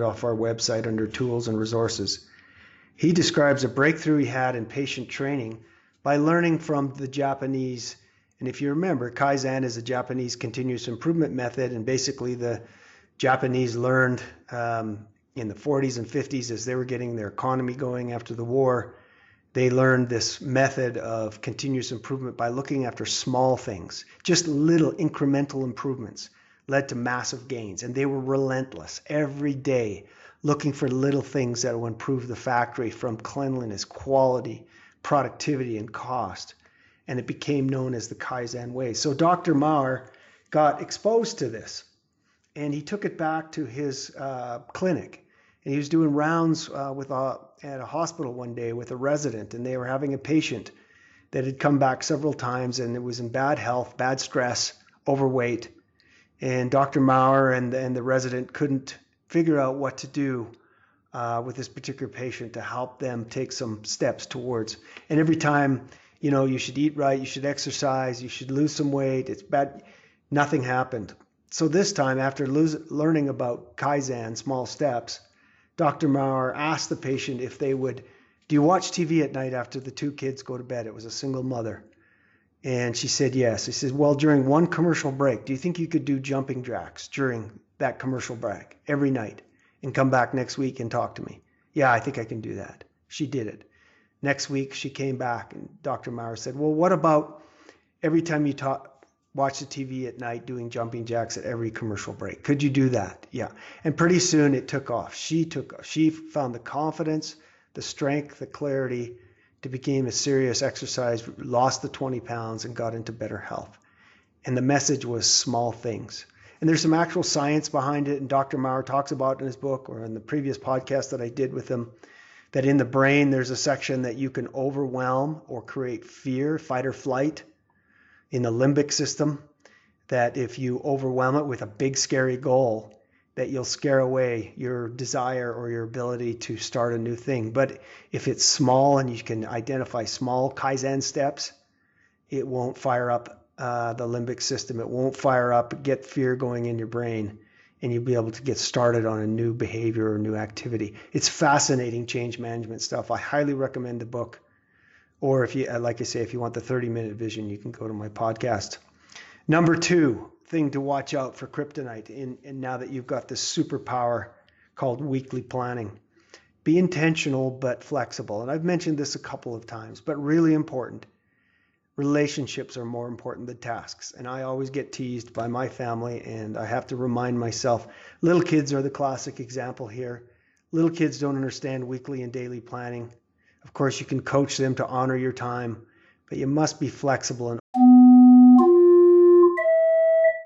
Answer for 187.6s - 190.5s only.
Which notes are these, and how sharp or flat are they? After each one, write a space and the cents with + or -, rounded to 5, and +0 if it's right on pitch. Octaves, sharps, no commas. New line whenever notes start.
B3 +20
F4 +10
E5 -20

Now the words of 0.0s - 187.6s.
it off our website under tools and resources. He describes a breakthrough he had in patient training by learning from the Japanese. And if you remember, Kaizen is a Japanese continuous improvement method, and basically the Japanese learned um, in the 40s and 50s as they were getting their economy going after the war. They learned this method of continuous improvement by looking after small things, just little incremental improvements led to massive gains. And they were relentless every day looking for little things that will improve the factory from cleanliness, quality, productivity, and cost. And it became known as the Kaizen way. So Dr. Maurer got exposed to this and he took it back to his uh, clinic. And he was doing rounds uh, with a, at a hospital one day with a resident, and they were having a patient that had come back several times and it was in bad health, bad stress, overweight. And Dr. Maurer and, and the resident couldn't figure out what to do uh, with this particular patient to help them take some steps towards. And every time, you know, you should eat right, you should exercise, you should lose some weight. It's bad. Nothing happened. So this time, after learning about Kaizen, small steps, Dr. Maurer asked the patient if they would, do you watch TV at night after the two kids go to bed? It was a single mother. And she said yes. He says, well, during one commercial break, do you think you could do jumping jacks during that commercial break every night and come back next week and talk to me. Yeah, I think I can do that. She did it. Next week, she came back and Dr. Maurer said, Well, what about every time you talk, watch the TV at night doing jumping jacks at every commercial break? Could you do that? Yeah. And pretty soon it took off. She took She found the confidence, the strength, the clarity to become a serious exercise, lost the 20 pounds, and got into better health. And the message was small things. And there's some actual science behind it. And Dr. Maurer talks about in his book or in the previous podcast that I did with him that in the brain there's a section that you can overwhelm or create fear, fight or flight in the limbic system. That if you overwhelm it with a big scary goal, that you'll scare away your desire or your ability to start a new thing. But if it's small and you can identify small Kaizen steps, it won't fire up uh, the limbic system. It won't fire up, get fear going in your brain, and you'll be able to get started on a new behavior or new activity. It's fascinating change management stuff. I highly recommend the book. Or if you, uh, like I say, if you want the 30 minute vision, you can go to my podcast. Number two thing to watch out for kryptonite, in, and now that you've got this superpower called weekly planning, Be intentional but flexible. And I've mentioned this a couple of times, but really important. Relationships are more important than tasks. And I always get teased by my family, and I have to remind myself little kids are the classic example here. Little kids don't understand weekly and daily planning. Of course, you can coach them to honor your time, but you must be flexible and